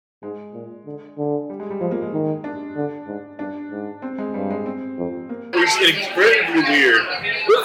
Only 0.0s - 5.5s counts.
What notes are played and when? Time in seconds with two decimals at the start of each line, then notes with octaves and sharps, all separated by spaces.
0.23 G#2 G#3
0.54 A#2
0.86 D3
1.18 D3
1.49 G3
1.60 G#3
1.70 G3
1.81 F3 G#3
1.91 A#3
2.02 G#3
2.13 D#3
2.44 D4
2.76 D3
3.07 G#2
3.39 G2 D4
3.71 G#2
4.02 C4
4.18 G#3
4.34 G2 G3
4.50 G#3
4.66 C4
4.98 F2
5.29 A#3